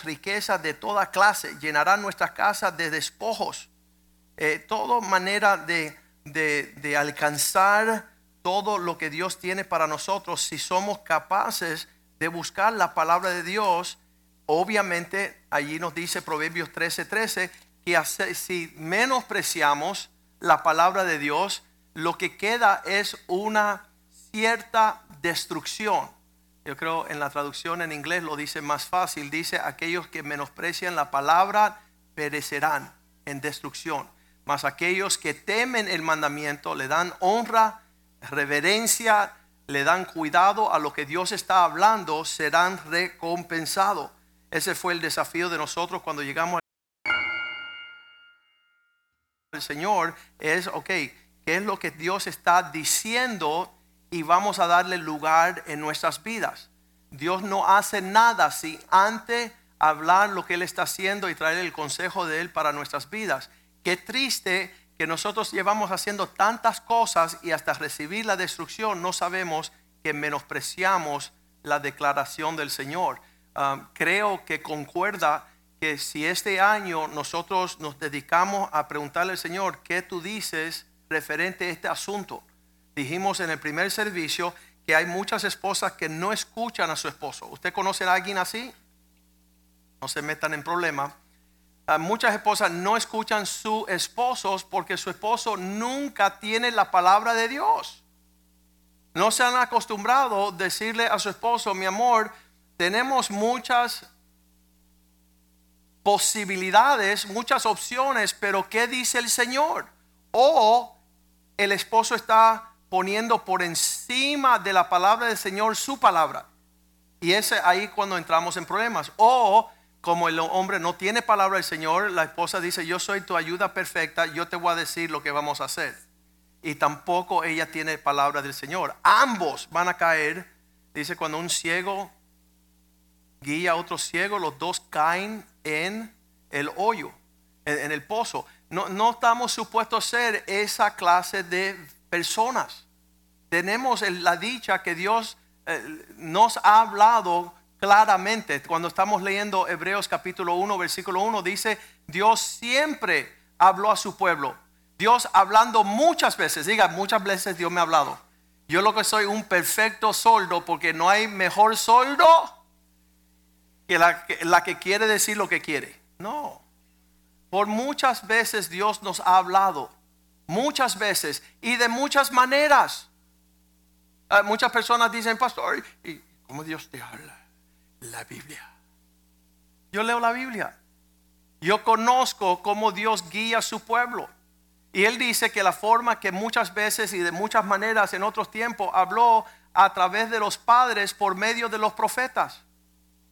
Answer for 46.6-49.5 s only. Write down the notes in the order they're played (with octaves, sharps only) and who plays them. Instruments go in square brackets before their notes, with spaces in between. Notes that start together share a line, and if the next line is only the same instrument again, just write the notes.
[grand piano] F6 C7 C#7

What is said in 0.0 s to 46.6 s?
riqueza de toda clase, llenarán nuestras casas de despojos. Eh, toda manera de, de, de alcanzar todo lo que Dios tiene para nosotros si somos capaces de buscar la palabra de Dios. Obviamente allí nos dice Proverbios 13:13 13, que si menospreciamos la palabra de Dios, lo que queda es una cierta destrucción. Yo creo en la traducción en inglés lo dice más fácil, dice aquellos que menosprecian la palabra perecerán en destrucción, mas aquellos que temen el mandamiento le dan honra reverencia, le dan cuidado a lo que Dios está hablando, serán recompensados. Ese fue el desafío de nosotros cuando llegamos